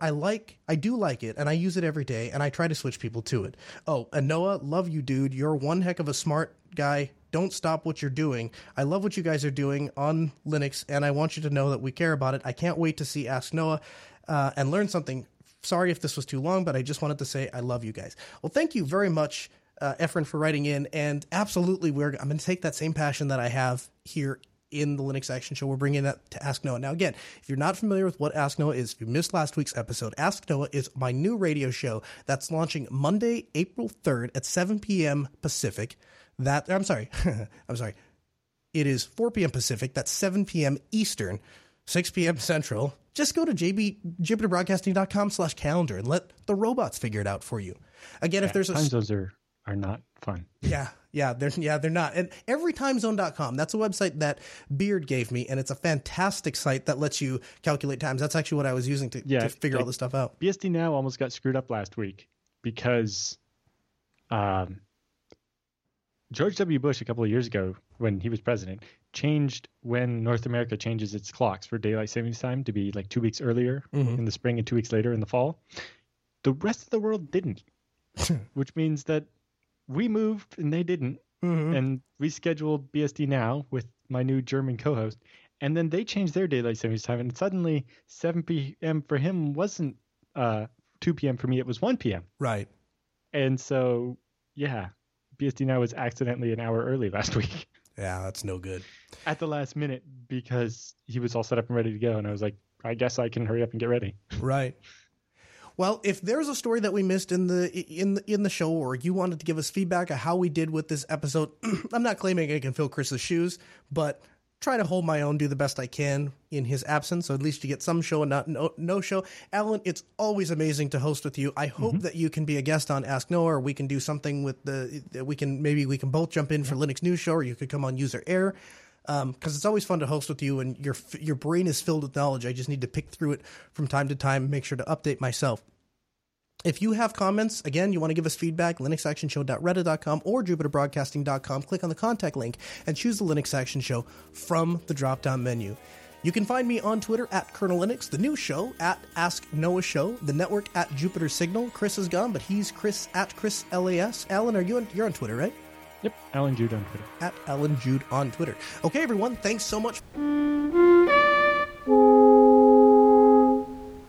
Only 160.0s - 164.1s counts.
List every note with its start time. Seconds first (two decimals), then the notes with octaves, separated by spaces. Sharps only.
160.16 D4
160.73 F4
161.10 D5
161.87 C4 G#4